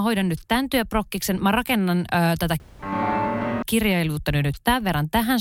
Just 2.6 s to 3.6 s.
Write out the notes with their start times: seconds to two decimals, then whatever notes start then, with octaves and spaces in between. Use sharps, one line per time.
2.82 G2 D4
2.92 A2
3.02 G#2
3.21 A#2
3.37 A#2
3.41 B2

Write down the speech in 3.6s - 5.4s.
kirjailijuutta nyt tämän verran tähän